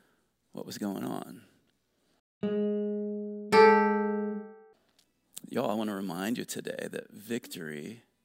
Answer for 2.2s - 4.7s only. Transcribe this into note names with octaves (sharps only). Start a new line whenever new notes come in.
G#3
G#3 G4 A4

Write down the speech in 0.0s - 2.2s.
what was going on.